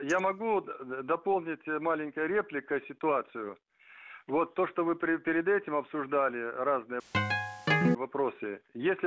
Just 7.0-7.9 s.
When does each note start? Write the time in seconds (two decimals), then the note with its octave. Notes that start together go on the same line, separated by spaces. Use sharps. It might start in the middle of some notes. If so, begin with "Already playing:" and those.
7.15 G#2 C5 F#5
7.30 G#5
7.67 D#3 G#4 D5
7.81 F3 B3